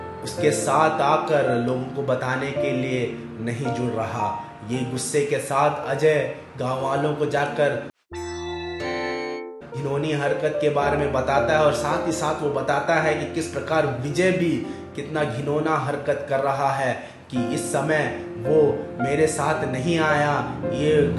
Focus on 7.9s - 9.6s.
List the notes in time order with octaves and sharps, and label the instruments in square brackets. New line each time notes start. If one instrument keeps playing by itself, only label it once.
[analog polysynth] E2 A5 B6 [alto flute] F4
[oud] D3 [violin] C4 C#7